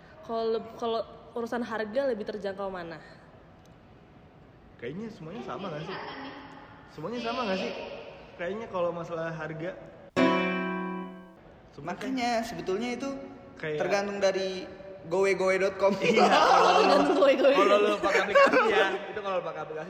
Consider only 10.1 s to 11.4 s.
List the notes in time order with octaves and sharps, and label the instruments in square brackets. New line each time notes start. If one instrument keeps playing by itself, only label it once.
[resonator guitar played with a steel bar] F#3 C4 E4